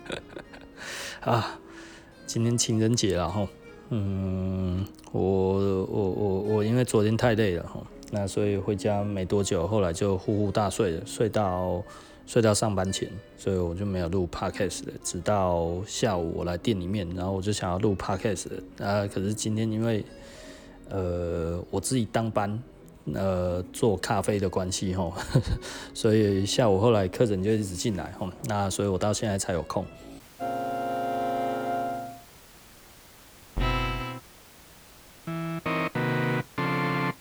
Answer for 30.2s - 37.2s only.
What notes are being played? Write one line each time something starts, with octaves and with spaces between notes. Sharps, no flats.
A#2 C#3 C4 F5
F#1 B2 C4 E4
E3
E3 C4 D#4 A#4 C#5 D#5
C3 D#3 A#3 F#4 B4
C#3 F3 C4 D4 A4 C6